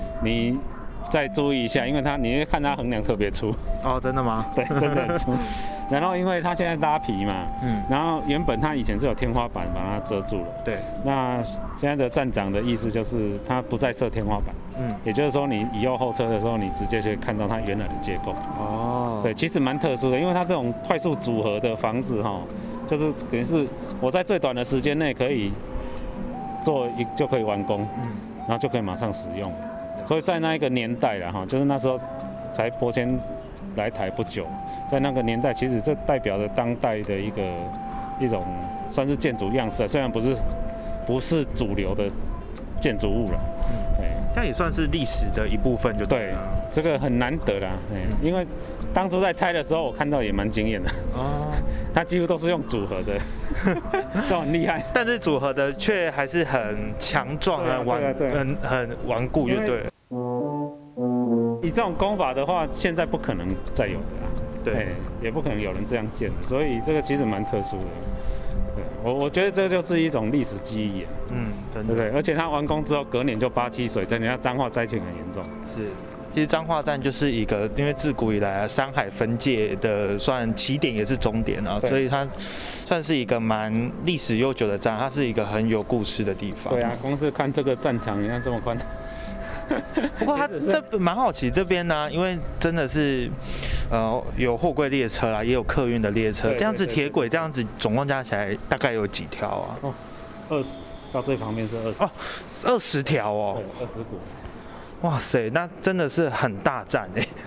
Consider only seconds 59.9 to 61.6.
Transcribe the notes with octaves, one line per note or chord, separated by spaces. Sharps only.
B2 B3
D3 D4
B2 B3
A#2 A#3